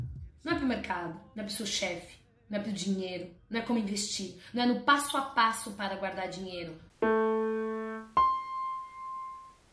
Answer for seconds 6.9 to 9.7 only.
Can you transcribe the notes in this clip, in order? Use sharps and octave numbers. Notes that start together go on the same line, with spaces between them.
A3
C6